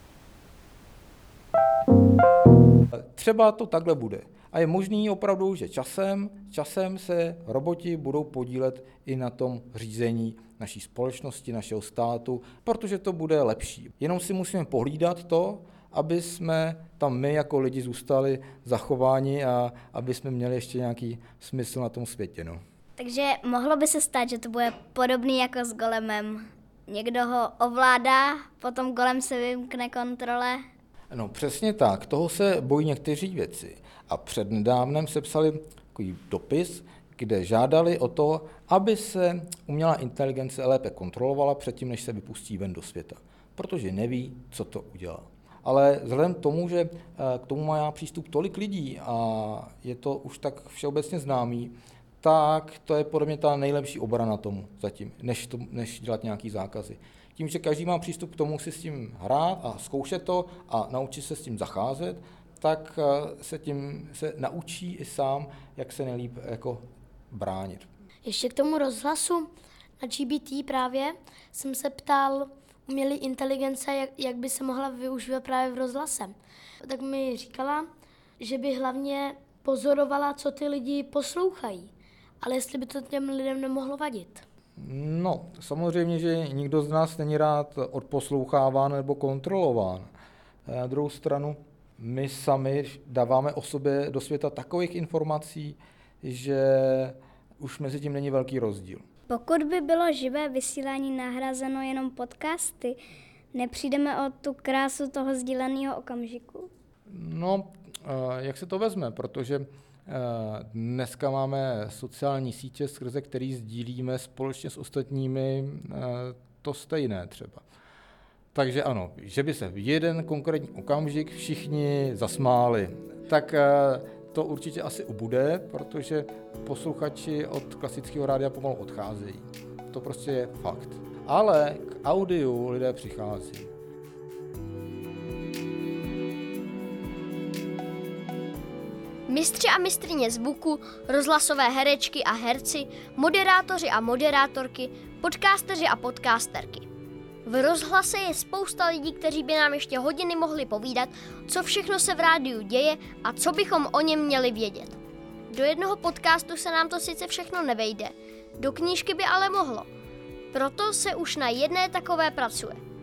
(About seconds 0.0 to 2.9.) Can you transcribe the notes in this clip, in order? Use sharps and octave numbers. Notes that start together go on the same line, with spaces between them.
E5 G5
G2 A#3 C4
C5 F5
E2 B2 E3 A#3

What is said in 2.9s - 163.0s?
třeba to takhle bude. A je možný opravdu, že časem, časem se roboti budou podílet i na tom řízení naší společnosti, našeho státu, protože to bude lepší. Jenom si musíme pohlídat to, aby jsme tam my jako lidi zůstali zachováni a aby jsme měli ještě nějaký smysl na tom světě. No. Takže mohlo by se stát, že to bude podobný jako s golemem. Někdo ho ovládá, potom golem se vymkne kontrole. No přesně tak, toho se bojí někteří věci. A před nedávnem se psali takový dopis, kde žádali o to, aby se umělá inteligence lépe kontrolovala předtím, než se vypustí ven do světa, protože neví, co to udělá. Ale vzhledem k tomu, že eh, k tomu má přístup tolik lidí a je to už tak všeobecně známý, tak to je podle mě ta nejlepší obrana tomu zatím, než, to, než dělat nějaký zákazy. Tím, že každý má přístup k tomu si s tím hrát a zkoušet to a naučit se s tím zacházet, tak eh, se tím se naučí i sám, jak se nejlíp jako bránit. Ještě k tomu rozhlasu na GBT právě jsem se ptal umělé inteligence, jak, jak by se mohla využívat právě v rozhlase. Tak mi říkala, že by hlavně pozorovala, co ty lidi poslouchají, ale jestli by to těm lidem nemohlo vadit. No, samozřejmě, že nikdo z nás není rád odposloucháván nebo kontrolován. Na druhou stranu, my sami dáváme o sobě do světa takových informací, že už mezi tím není velký rozdíl. Pokud by bylo živé vysílání nahrazeno jenom podcasty, nepřijdeme o tu krásu toho sdíleného okamžiku? No, eh, jak se to vezme, protože eh, dneska máme sociální sítě, skrze který sdílíme společně s ostatními eh, to stejné třeba. Takže ano, že by se v jeden konkrétní okamžik všichni zasmáli, tak to určitě asi ubude, protože posluchači od klasického rádia pomalu odcházejí. To prostě je fakt. Ale k audiu lidé přichází. Mistři a mistrině zvuku, rozhlasové herečky a herci, moderátoři a moderátorky, podcasteři a podcasterky. V rozhlase je spousta lidí, kteří by nám ještě hodiny mohli povídat, co všechno se v rádiu děje a co bychom o něm měli vědět. Do jednoho podcastu se nám to sice všechno nevejde, do knížky by ale mohlo. Proto se už na jedné takové pracuje.